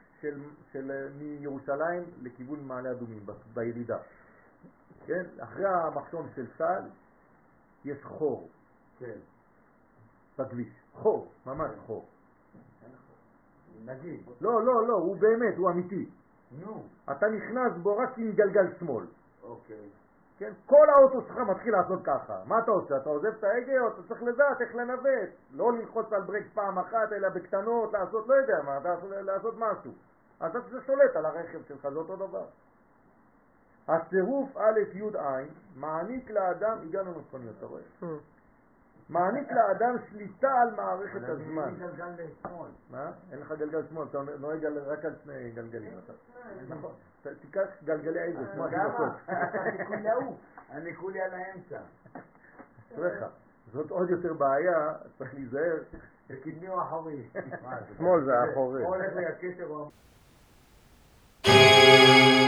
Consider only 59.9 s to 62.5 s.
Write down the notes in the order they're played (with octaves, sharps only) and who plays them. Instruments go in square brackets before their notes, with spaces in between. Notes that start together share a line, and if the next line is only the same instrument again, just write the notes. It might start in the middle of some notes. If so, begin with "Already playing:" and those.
[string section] C3 G#4 G#6 [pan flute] G4